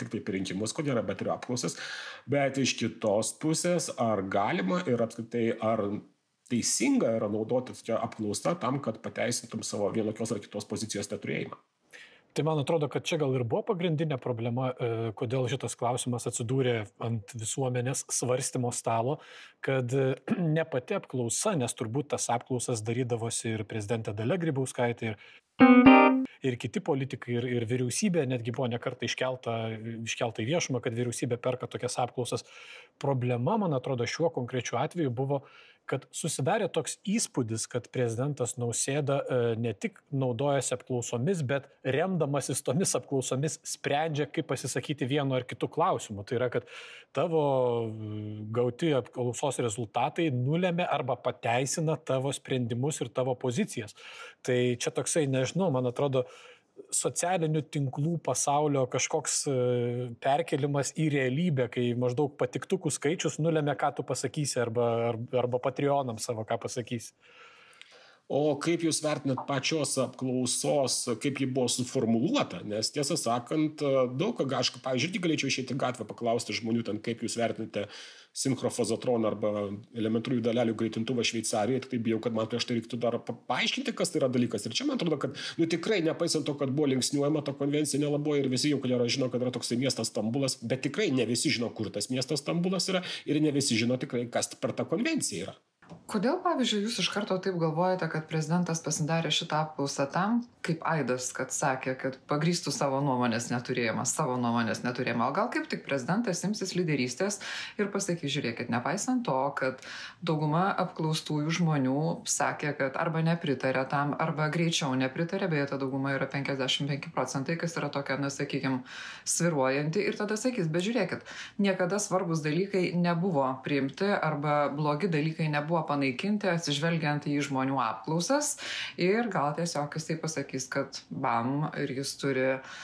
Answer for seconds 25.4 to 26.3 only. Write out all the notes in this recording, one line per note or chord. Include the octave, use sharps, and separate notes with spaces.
B3 C4
C4 D4 G4 A#4 D#5